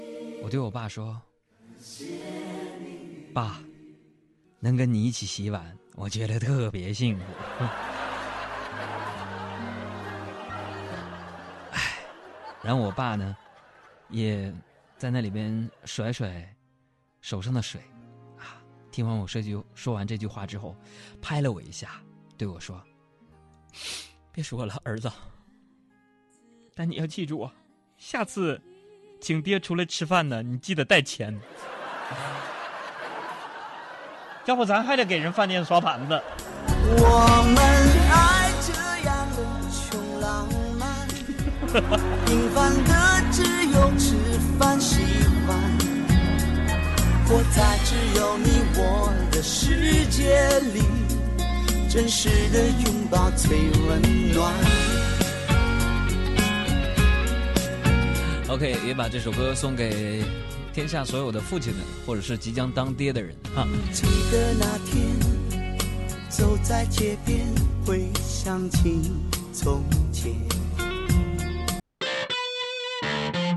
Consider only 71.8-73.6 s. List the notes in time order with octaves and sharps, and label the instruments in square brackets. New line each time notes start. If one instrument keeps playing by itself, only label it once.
[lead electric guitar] C5 D5
B4
D2
F3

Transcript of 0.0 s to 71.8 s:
我对我爸说：“爸，能跟你一起洗碗，我觉得特别幸福。然后我爸呢，也在那里边甩甩手上的水，啊，听完我说句说完这句话之后，拍了我一下，对我说：“别说了，儿子，但你要记住啊，下次请爹出来吃饭呢，你记得带钱。”要不咱还得给人饭店刷盘子。我们平凡的只有吃饭洗碗，活在只有你我的世界里，真实的拥抱最温暖。OK，也把这首歌送给。天下所有的父亲们，或者是即将当爹的人，哈。记得那天，走在街边，回想起从